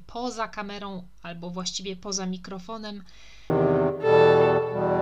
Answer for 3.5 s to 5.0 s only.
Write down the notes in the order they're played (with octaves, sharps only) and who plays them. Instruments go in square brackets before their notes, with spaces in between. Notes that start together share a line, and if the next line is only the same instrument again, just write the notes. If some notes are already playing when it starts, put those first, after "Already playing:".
Already playing: [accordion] E2 C3 D#3
[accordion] E2 B2 G3 [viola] A4
[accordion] E2 B2 G3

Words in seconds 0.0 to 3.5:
poza kamerą albo właściwie poza mikrofonem.